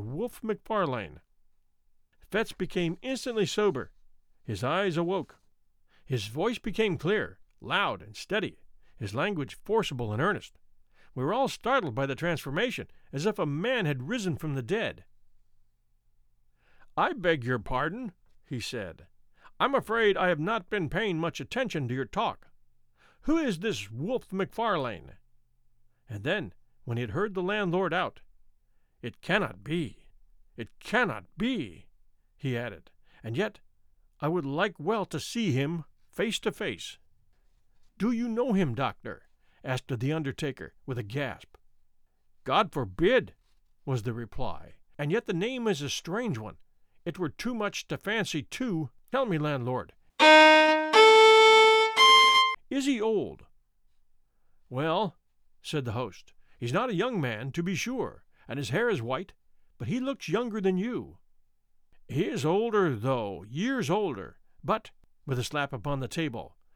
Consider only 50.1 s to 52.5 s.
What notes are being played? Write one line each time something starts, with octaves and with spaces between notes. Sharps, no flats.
D#4
A4
C6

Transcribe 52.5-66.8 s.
is he old? Well, said the host, he's not a young man, to be sure, and his hair is white, but he looks younger than you. He is older, though, years older, but, with a slap upon the table,